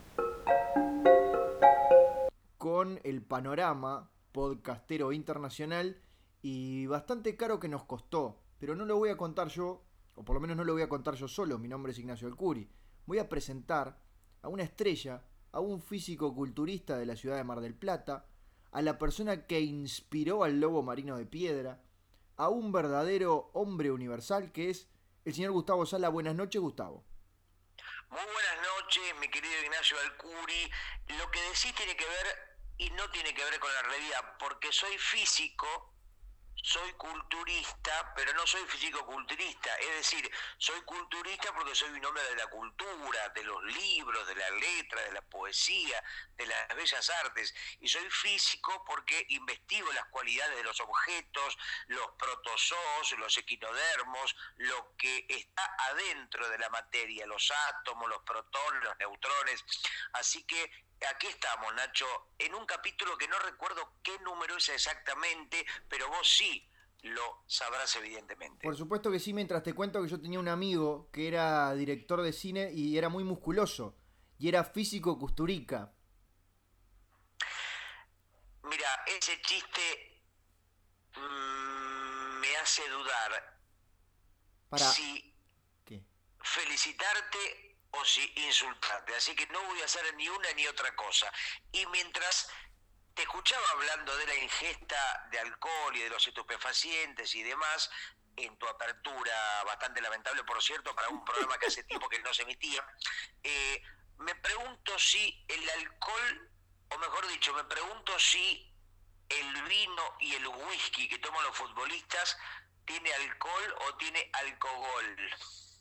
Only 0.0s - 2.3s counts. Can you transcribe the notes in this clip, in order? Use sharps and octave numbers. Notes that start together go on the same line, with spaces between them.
A#4
C#5 F5 A#5
D4
G4 C5 F5
A#4
C#5 F5 G#5
C5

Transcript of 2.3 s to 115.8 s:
con el panorama podcastero internacional y bastante caro que nos costó, pero no lo voy a contar yo o por lo menos no lo voy a contar yo solo, mi nombre es Ignacio Alcuri, voy a presentar a una estrella, a un físico culturista de la ciudad de Mar del Plata, a la persona que inspiró al lobo marino de piedra, a un verdadero hombre universal que es el señor Gustavo Sala. Buenas noches, Gustavo. Muy buenas noches, mi querido Ignacio Alcuri. Lo que decís tiene que ver y no tiene que ver con la realidad, porque soy físico soy culturista, pero no soy físico-culturista. Es decir, soy culturista porque soy un hombre de la cultura, de los libros, de la letra, de la poesía, de las bellas artes. Y soy físico porque investigo las cualidades de los objetos, los protozoos, los equinodermos, lo que está adentro de la materia, los átomos, los protones, los neutrones. Así que aquí estamos, Nacho, en un capítulo que no recuerdo qué número es exactamente, pero vos sí lo sabrás evidentemente. Por supuesto que sí, mientras te cuento que yo tenía un amigo que era director de cine y era muy musculoso, y era físico custurica. Mira, ese chiste mm, me hace dudar Para... si ¿Qué? felicitarte o si insultarte. Así que no voy a hacer ni una ni otra cosa. Y mientras te escuchaba hablando de la ingesta de alcohol y de los estupefacientes y demás, en tu apertura, bastante lamentable por cierto, para un programa que hace tiempo que no se emitía, eh, me pregunto si el alcohol, o mejor dicho, me pregunto si el vino y el whisky que toman los futbolistas tiene alcohol o tiene alcohol.